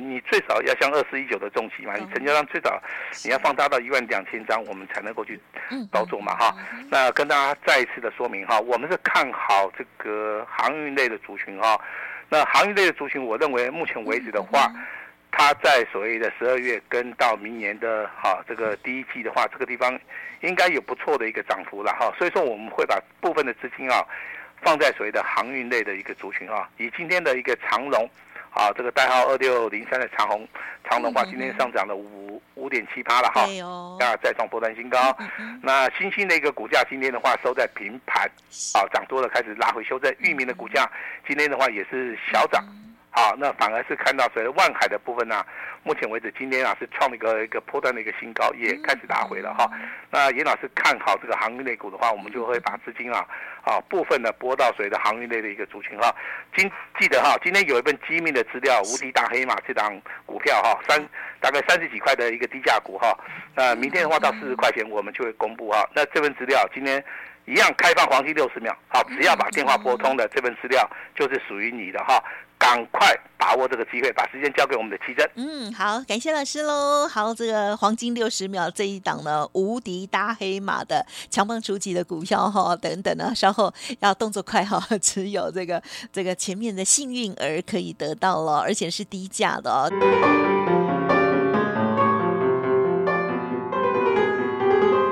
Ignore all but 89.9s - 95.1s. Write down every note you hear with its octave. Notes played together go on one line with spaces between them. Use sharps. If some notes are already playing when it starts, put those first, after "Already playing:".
Already playing: G3 G#3
G3 B4
A#4
D3 D5
G3
F3
C#3
C#3 D5
C#3
G#3
A2
A2 C#5
F3
C3
C3
F3
F3 D5
B2
B2
G3 C5
B4
B2 B4
A#4
G#3 G#4
B2
B2 G4
G#4
G#3 G#4
C5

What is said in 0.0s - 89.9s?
你最少要像二四一九的重骑嘛，你成交量最少你要放大到一万两千张，我们才能够去操作嘛哈。那跟大家再一次的说明哈，我们是看好这个航运类的族群哈。那航运类的族群，我认为目前为止的话，它在所谓的十二月跟到明年的哈这个第一季的话，这个地方应该有不错的一个涨幅了哈。所以说我们会把部分的资金啊。放在所谓的航运类的一个族群啊，以今天的一个长龙，啊，这个代号二六零三的长虹，长荣的话今天上涨了五五点七八了哈，啊，再创波段新高。那新兴的一个股价今天的话收在平盘，啊，涨多了开始拉回修正。域名的股价今天的话也是小涨。啊，那反而是看到随着万海的部分呢、啊，目前为止今天啊是创了一个一个波段的一个新高，也开始拉回了哈。那严老师看好这个航运类股的话，我们就会把资金啊啊部分的拨到所谓的航运类的一个族群哈。今记得哈，今天有一份机密的资料，无敌大黑马这档股票哈，三大概三十几块的一个低价股哈。那明天的话到四十块钱，我们就会公布哈。那这份资料今天一样开放黄金六十秒，好，只要把电话拨通的这份资料就是属于你的哈。赶快把握这个机会，把时间交给我们的奇珍。嗯，好，感谢老师喽。好，这个黄金六十秒这一档呢，无敌大黑马的强棒出击的股票哈，等等呢，稍后要动作快哈，只有这个这个前面的幸运儿可以得到了，而且是低价的哦。